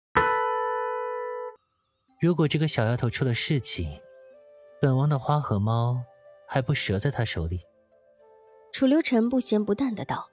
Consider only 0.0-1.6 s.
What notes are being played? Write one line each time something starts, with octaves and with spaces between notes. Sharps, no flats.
A4 B4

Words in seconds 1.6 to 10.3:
如果这个小丫头出了事情，本王的花和猫还不折在他手里？楚留臣不咸不淡的道。